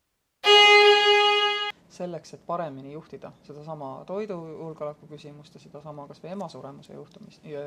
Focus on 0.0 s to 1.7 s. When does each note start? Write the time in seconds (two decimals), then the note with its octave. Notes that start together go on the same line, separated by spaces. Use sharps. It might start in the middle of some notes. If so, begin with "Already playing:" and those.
0.44 G#4
0.83 G#4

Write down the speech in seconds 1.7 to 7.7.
selleks, et paremini juhtida sedasama toidujulgeoleku küsimust ja sedasama kas või emasuremuse juhtumist,